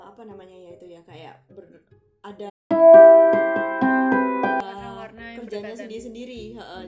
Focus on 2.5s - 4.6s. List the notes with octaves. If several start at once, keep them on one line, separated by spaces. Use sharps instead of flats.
E4
G4
C5
C5
C4
B4
G5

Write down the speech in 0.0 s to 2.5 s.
apa namanya ya itu ya kayak ber- ada